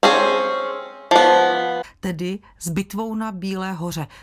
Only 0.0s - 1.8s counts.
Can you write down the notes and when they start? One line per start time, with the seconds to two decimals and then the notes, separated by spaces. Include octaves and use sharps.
0.03 C4 C#4 G#4
1.11 F3 B3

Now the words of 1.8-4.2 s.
tedy s bitvou na Bílé hoře.